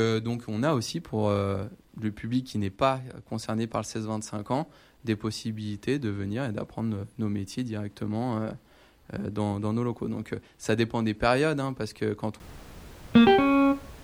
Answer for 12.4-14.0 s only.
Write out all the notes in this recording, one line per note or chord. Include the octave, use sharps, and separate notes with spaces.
A#3
G4
C#4